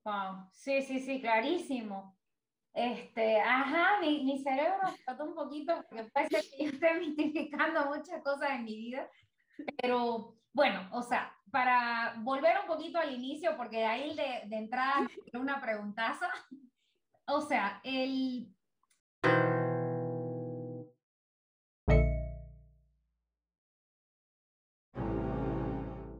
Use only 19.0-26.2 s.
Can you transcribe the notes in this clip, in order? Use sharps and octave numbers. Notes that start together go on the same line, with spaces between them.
B2 D#3 E3 C5
A#1 A#2 D3 D#5 E5 C#7
A1 A2 C3 E3 G3 C#4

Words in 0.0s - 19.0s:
Wow, sí, sí, sí, clarísimo. Este, ajá, mi, mi cerebro explotó un poquito porque parece que yo estoy mistificando muchas cosas en mi vida, pero bueno, o sea, para volver un poquito al inicio, porque ahí de, de entrada una preguntaza, o sea, el,